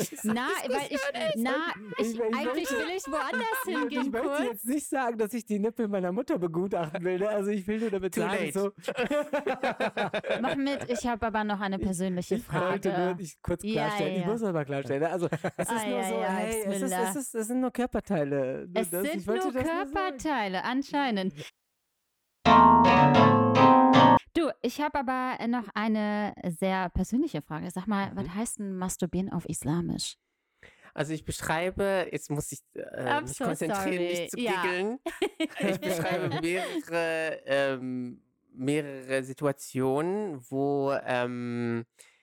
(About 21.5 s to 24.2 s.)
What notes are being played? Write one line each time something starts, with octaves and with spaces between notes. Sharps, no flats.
E2 A3 A#3 D#4 F4
F#3 A#3 B3
D3 E5
A2 F3 A3 E4 A4
B3 C4 D#4 G4 G#4 G5
A#2 F3 D4 D#4 C#5 B5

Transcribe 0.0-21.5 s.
Na, weil ich, na, ich, Ich- ich eigentlich möchte- will ich woanders Ich hingehen möchte kurz. jetzt nicht sagen, dass ich die Nippel meiner Mutter begutachten will. Ne? Also ich will nur damit Too sagen, late. so, Mohammed, ich habe aber noch eine persönliche ich wollte nur Frage. nicht kurz Ja, klarstellen. Ich ja. muss aber klarstellen. ne? Also es ist Ah, nur ja, so, ja, hey, es, ist, es, ist, es sind nur Körperteile. Es das- ich sind wollte nur. Körperteile, anscheinend.